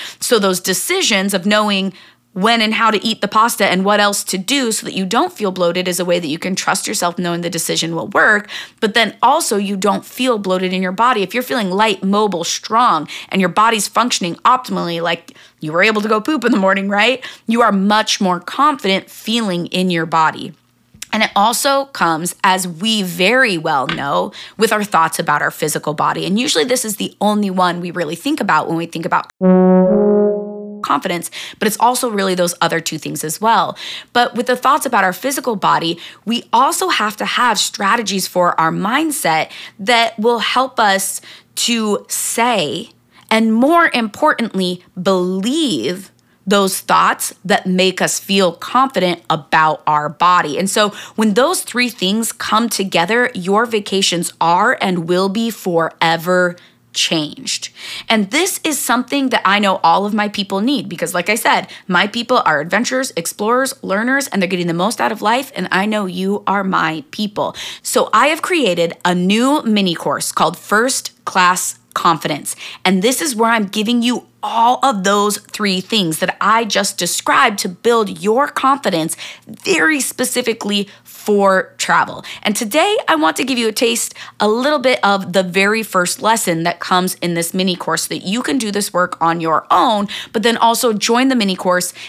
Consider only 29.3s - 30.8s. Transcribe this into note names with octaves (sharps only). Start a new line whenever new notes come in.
F#3
G#3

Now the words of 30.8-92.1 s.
confidence, but it's also really those other two things as well. But with the thoughts about our physical body, we also have to have strategies for our mindset that will help us to say, and more importantly, believe those thoughts that make us feel confident about our body. And so when those three things come together, your vacations are and will be forever changed. And this is something that I know all of my people need because, like I said, my people are adventurers, explorers, learners, and they're getting the most out of life. And I know you are my people. So I have created a new mini course called First Class confidence. And this is where I'm giving you all of those three things that I just described to build your confidence very specifically for travel. And today I want to give you a taste, a little bit of the very first lesson that comes in this mini course that you can do this work on your own, but then also join the mini course